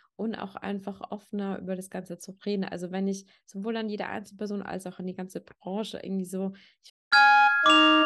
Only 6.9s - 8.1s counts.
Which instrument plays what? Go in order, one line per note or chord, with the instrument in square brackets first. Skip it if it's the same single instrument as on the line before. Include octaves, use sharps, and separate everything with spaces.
[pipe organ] G#5 [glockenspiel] F6 G#6
[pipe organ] D#4 [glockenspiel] D6 F7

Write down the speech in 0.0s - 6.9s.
und auch einfach offener über das Ganze zu reden. Also wenn ich sowohl an jede Einzelperson als auch an die ganze Branche irgendwie so, ich